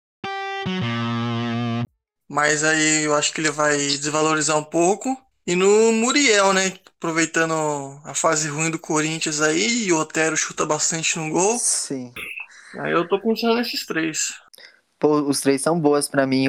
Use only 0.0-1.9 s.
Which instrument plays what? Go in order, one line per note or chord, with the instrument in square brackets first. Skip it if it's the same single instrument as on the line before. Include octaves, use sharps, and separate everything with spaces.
[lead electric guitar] G4
F#3
A#2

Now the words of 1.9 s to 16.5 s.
mas aí eu acho que ele vai desvalorizar um pouco. E no Muriel, né? Aproveitando a fase ruim do Corinthians aí, e o Otero chuta bastante no gol. Sim. Aí eu tô pensando nesses três. Pô, os três são boas para mim.